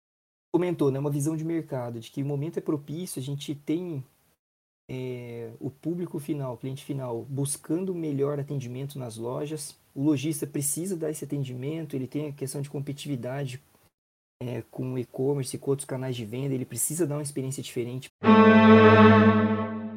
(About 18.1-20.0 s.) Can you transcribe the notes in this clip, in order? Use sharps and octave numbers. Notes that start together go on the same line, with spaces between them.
G#2 A3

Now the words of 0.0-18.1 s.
comentou, né? Uma visão de mercado, de que o momento é propício, a gente tem é, o público final, o cliente final, buscando melhor atendimento nas lojas. O lojista precisa dar esse atendimento, ele tem a questão de competitividade é, com o e-commerce com outros canais de venda, ele precisa dar uma experiência diferente